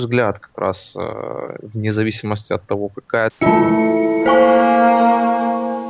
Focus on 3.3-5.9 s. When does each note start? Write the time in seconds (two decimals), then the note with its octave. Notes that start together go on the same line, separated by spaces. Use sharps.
3.41 A3 E4 F4 C#7
4.26 A#3 C5 G#5 C#6